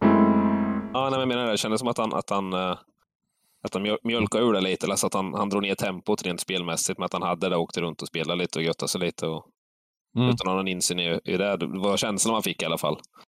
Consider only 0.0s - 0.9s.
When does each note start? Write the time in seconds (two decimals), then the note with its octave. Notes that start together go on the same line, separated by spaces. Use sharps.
0.01 F#2 G#3 A3 C4 E4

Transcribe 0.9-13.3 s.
Ja, nej, men jag menar det. Det kändes som att han, att han eh att han mjölkade ur det lite, eller så att han, han drog ner tempot rent spelmässigt, med att han hade det och åkte runt och spelade lite och göttade sig lite. Och, mm. Utan någon insyn i, i det. Det var känslan man fick i alla fall.